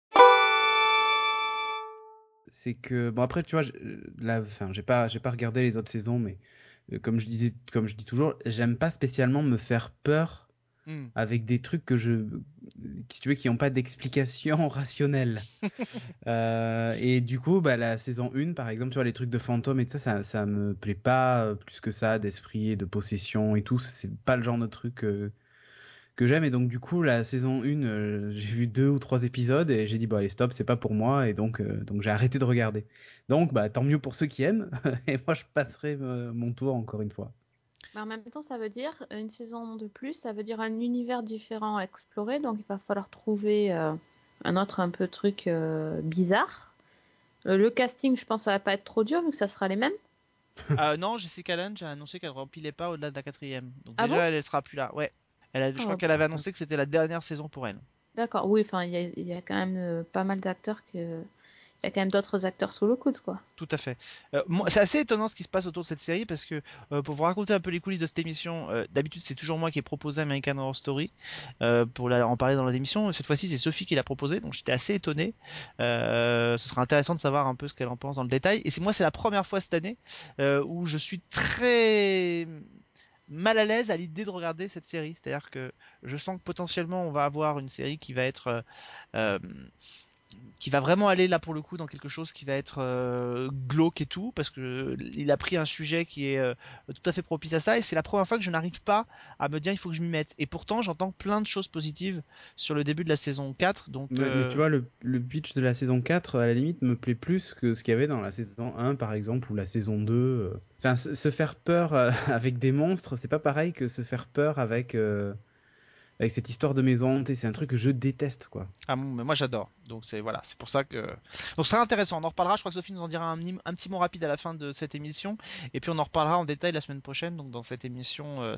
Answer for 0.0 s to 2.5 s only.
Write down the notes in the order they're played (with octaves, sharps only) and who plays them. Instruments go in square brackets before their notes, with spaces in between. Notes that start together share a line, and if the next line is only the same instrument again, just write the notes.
[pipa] G4 B4 [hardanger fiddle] A4 D6